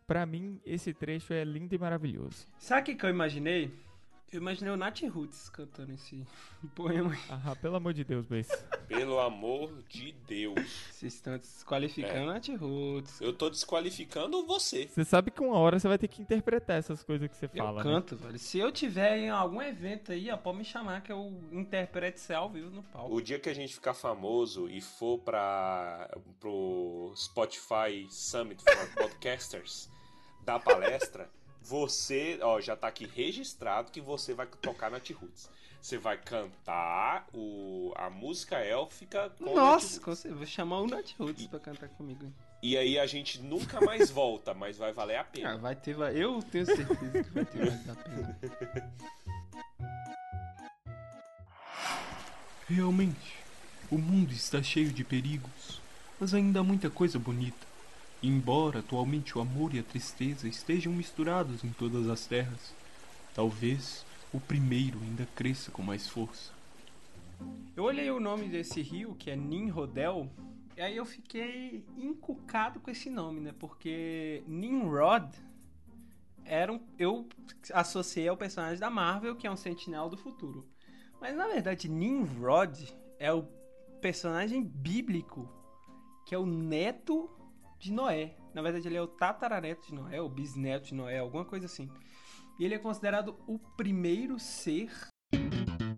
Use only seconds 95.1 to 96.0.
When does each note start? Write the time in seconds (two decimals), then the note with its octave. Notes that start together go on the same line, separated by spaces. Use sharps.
95.33 G#1 D2 A#2 C#4
95.52 A#2 F#3 G3
95.67 E2
95.80 A2